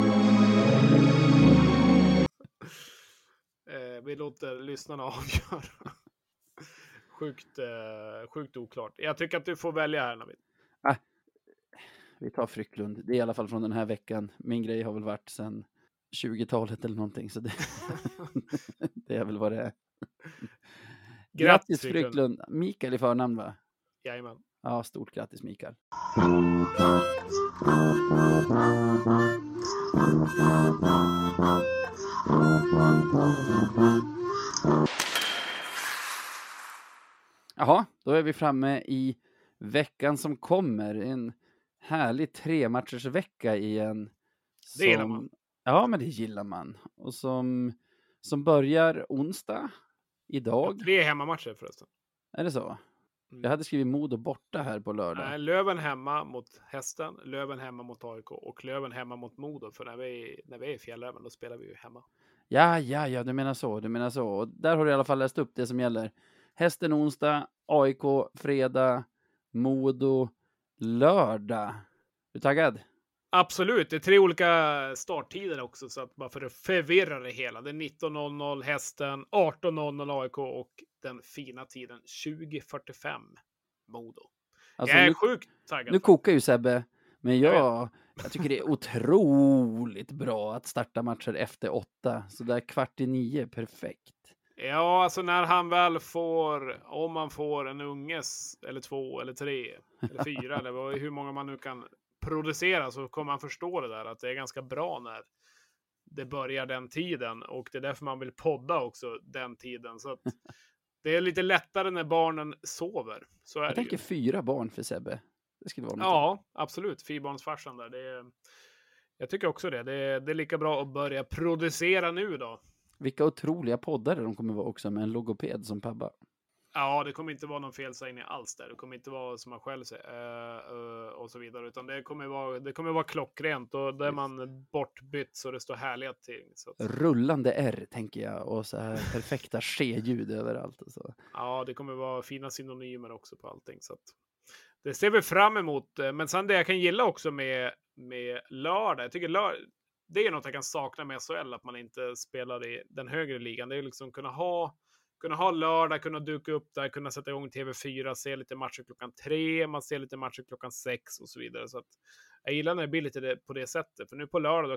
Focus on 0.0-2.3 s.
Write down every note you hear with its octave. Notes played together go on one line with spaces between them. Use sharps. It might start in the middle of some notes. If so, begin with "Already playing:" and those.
Already playing: A2 G#3 C4 E4 C#6
D#6
C3 D#3 A3 C#4
C#6
D#2 D#3 F#3 C4
C#6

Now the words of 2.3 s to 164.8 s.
Eh, vi låter lyssnarna avgöra. Sjukt, eh, sjukt oklart. Jag tycker att du får välja här Navid. Ah, vi tar Frycklund. Det är i alla fall från den här veckan. Min grej har väl varit sedan 20-talet eller någonting. Så det, det är väl vad det är. Grattis Frycklund. Mikael i förnamn va? Jajamän. Ja, stort grattis Mikael. Jaha, då är vi framme i veckan som kommer. En härlig tre matchers vecka igen. Som... Det gillar man. Ja, men det gillar man. Och som, som börjar onsdag, idag. Tre hemmamatcher förresten. Är det så? Jag mm. hade skrivit Modo borta här på lördag. Nej, Löven hemma mot Hästen, Löven hemma mot AIK och Löven hemma mot Modo. För när vi, när vi är i Fjällräven, då spelar vi ju hemma. Ja, ja, ja, du menar så, du menar så. Och där har du i alla fall läst upp det som gäller. Hästen onsdag, AIK fredag, Modo lördag. Är du taggad? Absolut, det är tre olika starttider också, så att bara för att förvirra det hela. Det är 19.00 hästen, 18.00 AIK och den fina tiden 20.45 Modo. Alltså, jag är nu, sjukt taggad. Nu kokar ju Sebbe, men jag, jag tycker det är otroligt bra att starta matcher efter åtta. Så där kvart i nio, perfekt. Ja, alltså när han väl får, om man får en unges, eller två, eller tre, eller fyra, eller hur många man nu kan producera, så kommer man förstå det där, att det är ganska bra när det börjar den tiden. Och det är därför man vill podda också den tiden. Så att det är lite lättare när barnen sover. Så är Jag det tänker ju. fyra barn för Sebbe. Det skulle vara Ja, absolut. Fyrbarnsfarsan där. Det är, jag tycker också det. Det är, det är lika bra att börja producera nu då. Vilka otroliga poddare de kommer vara också med en logoped som Pabba. Ja, det kommer inte vara någon felsägning alls där. Det kommer inte vara som man själv säger uh, uh, och så vidare, utan det kommer vara. Det kommer vara klockrent och där man bortbytt så det står härliga ting. Så. Rullande R tänker jag och så här perfekta ske-ljud överallt och så. Ja, det kommer vara fina synonymer också på allting så att det ser vi fram emot. Men sen det jag kan gilla också med med lördag. Jag tycker lördag det är något jag kan sakna med SHL, att man inte spelar i den högre ligan. Det är liksom kunna ha, kunna ha lördag, kunna duka upp där, kunna sätta igång TV4, se lite matcher klockan tre, man ser lite matcher klockan sex och så vidare. Så att jag gillar när det blir lite det, på det sättet, för nu på lördag då